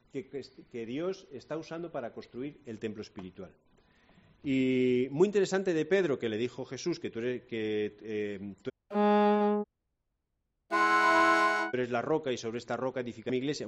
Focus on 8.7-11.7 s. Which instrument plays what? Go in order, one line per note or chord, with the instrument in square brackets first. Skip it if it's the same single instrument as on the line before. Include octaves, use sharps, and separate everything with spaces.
[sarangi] G#3
[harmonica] G#3 [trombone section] E4 [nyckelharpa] F#5 [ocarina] C6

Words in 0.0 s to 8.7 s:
que, Dios está usando para construir el templo espiritual. Y muy interesante de Pedro, que le dijo Jesús que tú eres, que, eh, tú